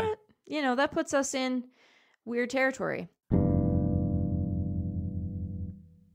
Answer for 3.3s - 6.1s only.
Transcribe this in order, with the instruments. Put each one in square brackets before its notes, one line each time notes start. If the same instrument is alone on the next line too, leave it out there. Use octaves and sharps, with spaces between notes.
[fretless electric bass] F1 E2 G2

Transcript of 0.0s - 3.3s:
that you know that puts us in weird territory